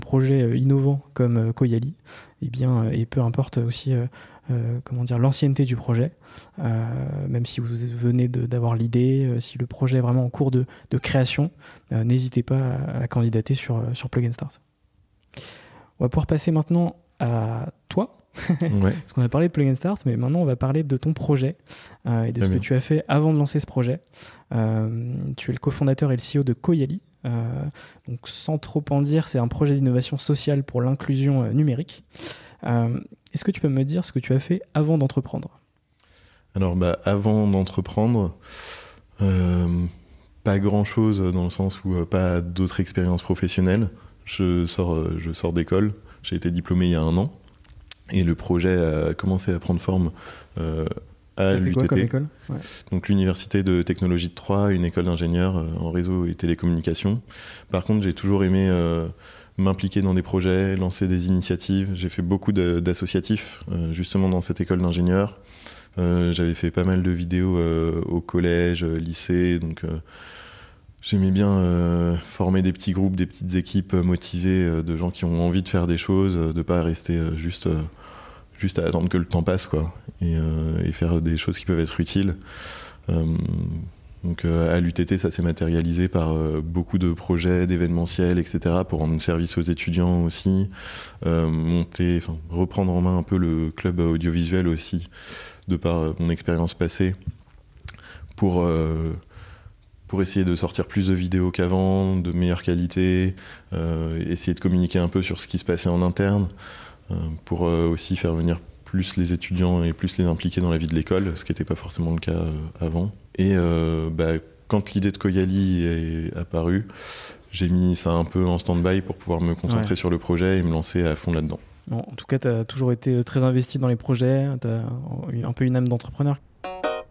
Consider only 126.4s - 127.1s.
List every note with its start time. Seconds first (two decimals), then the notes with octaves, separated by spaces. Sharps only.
126.64 F#3
126.84 C4 F#4 A#4 D#5